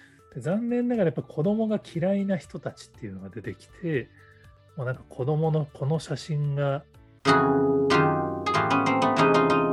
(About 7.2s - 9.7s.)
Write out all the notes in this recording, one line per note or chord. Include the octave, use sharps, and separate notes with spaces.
F2 C#3 E3 F#4 G#4
F#2 D#3 F4 G4
G#4
A2 E3 F4 G4
B3 C#4
A#3 C4
A3 B3
E2 C3 E3 C#4 D#4
D#4 F4
D#4 F4